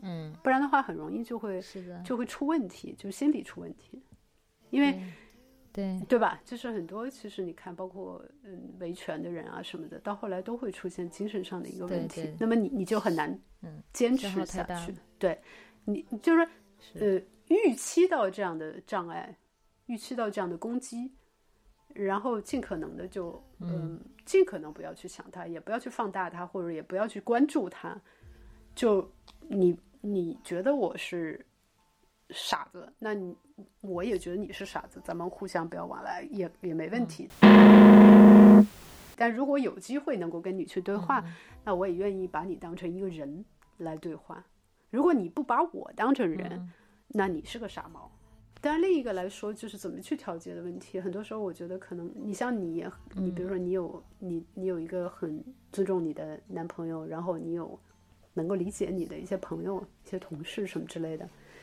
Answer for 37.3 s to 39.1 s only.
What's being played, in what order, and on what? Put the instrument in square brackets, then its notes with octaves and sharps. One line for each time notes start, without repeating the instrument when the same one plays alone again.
[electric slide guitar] G#3 A#3 F#4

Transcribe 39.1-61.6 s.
但如果有机会能够跟你去对话，那我也愿意把你当成一个人来对话。如果你不把我当成人，那你是个傻猫。但另一个来说，就是怎么去调节的问题。很多时候，我觉得可能你像你，你比如说你有你你有一个很尊重你的男朋友，然后你有能够理解你的一些朋友、一些同事什么之类的。